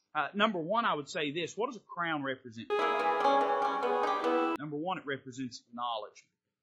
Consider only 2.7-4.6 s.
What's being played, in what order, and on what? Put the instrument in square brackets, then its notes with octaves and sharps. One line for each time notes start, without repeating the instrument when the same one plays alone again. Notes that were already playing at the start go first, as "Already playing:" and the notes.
Already playing: [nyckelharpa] G#4
[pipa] A#3 E4
E3
G3 C#4
E3
G3 C#4
[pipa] B3 [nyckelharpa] G#4
[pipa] D#4
G4
[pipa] B3 [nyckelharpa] E4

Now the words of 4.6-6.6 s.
Number one, it represents acknowledgement.